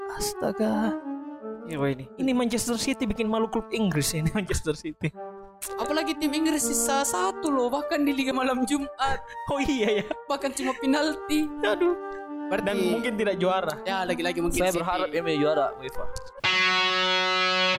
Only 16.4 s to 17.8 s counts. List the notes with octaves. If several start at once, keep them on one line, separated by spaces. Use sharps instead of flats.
F#3